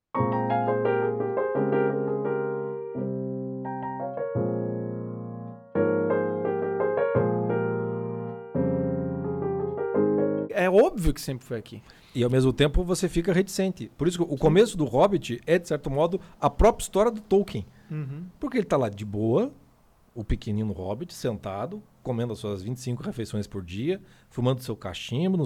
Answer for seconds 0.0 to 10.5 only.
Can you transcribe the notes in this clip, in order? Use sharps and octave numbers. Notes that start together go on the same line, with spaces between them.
A#2 G#3 C4 A#5 C#6
G5 A#5
F5 G#5
G#4 C5
G4 A#4
G#4
G4 A#4
G#4 C5
C#3 G#3 C4 G4 A#4
G4 A#4
G4 A#4
G#4
G4 A#4
C3 G3 C4
G5 A#5
G5 A#5
C#5 F5
A#4 C#5
A#2 F3 G#3 C4
G#2 F3 A#3 A#4 C#5
G#4 C5
G4 A#4
G4 A#4
G#4 C5
A#4 C#5
A#2 F3 G#3 G#4 C5
G4 A#4
F2 C#3 G3 C4
G#4
G4
G#4
G4 A#4
G#2 D#3 G#3 C4 G#4 C5
A#4 C#5